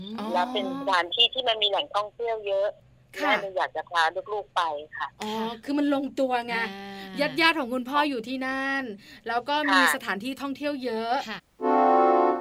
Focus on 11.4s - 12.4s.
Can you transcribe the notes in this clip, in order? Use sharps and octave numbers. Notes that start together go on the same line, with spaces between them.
C4 D4 F4 F#4 A4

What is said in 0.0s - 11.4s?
แล้วเป็นสถานที่ที่มันมีแหล่งท่องเที่ยวเยอะแม่เลยอยากจะพาลูกๆไปค่ะอ๋อคือมันลงตัวไงญาติญาติของคุณพ่ออยู่ที่นั่นแล้วก็มีสถานที่ท่องเที่ยวเยอะ